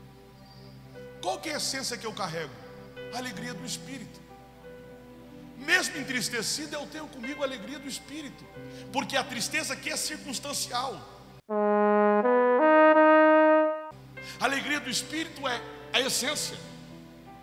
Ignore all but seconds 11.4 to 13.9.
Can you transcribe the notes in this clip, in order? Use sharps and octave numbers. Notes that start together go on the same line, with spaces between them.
G#3
B3
D#4
D#4